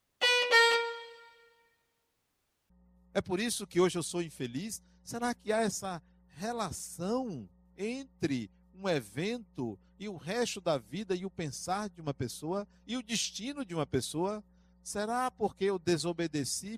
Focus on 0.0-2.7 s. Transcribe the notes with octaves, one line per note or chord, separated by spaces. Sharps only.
B4
A#4